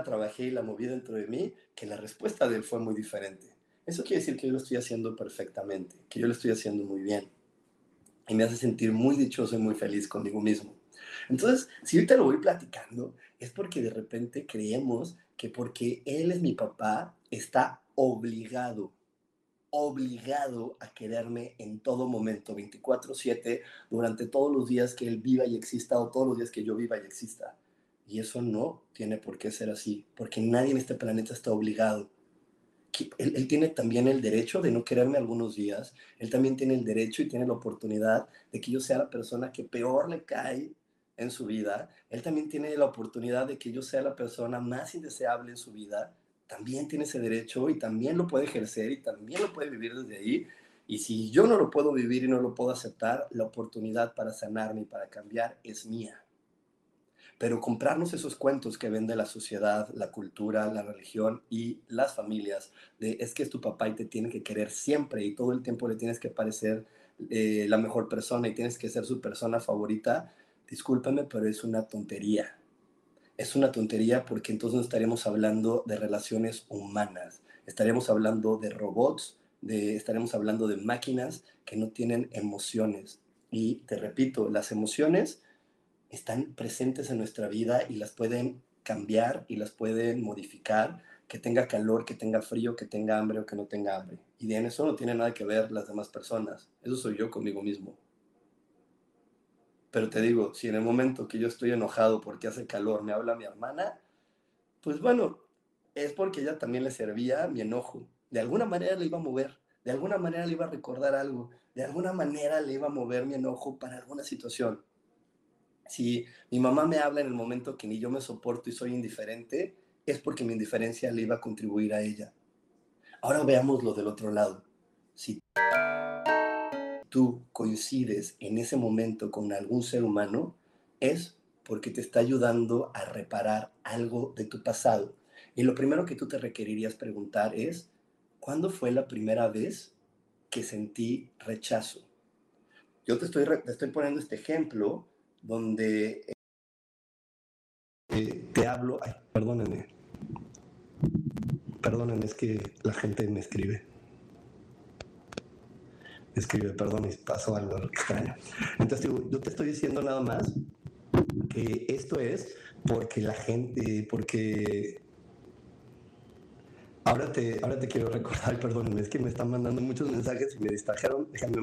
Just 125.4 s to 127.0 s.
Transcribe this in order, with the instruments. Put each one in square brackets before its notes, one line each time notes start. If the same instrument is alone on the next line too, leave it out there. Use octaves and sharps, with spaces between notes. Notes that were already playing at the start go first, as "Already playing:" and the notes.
[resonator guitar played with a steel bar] G3 A#4 D5 [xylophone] G6 G#6 B6
[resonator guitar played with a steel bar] D3 B3 [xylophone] E5 F6 D7
[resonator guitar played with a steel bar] D#4 F#4 A4 [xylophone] A#5 G6
[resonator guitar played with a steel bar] C#4